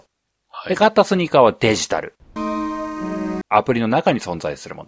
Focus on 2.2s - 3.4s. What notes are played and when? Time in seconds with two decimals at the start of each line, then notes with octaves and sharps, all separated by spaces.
2.36 A3 D#4 C6 D6 D#6
2.98 F#3 G#3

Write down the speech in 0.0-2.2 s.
で、はい。買ったスニーカーはデジタル。